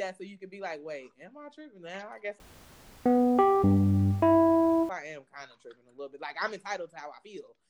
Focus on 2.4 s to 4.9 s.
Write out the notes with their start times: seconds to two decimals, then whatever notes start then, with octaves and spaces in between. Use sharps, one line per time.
3.06 B3
3.39 G4
3.64 G2
4.22 E4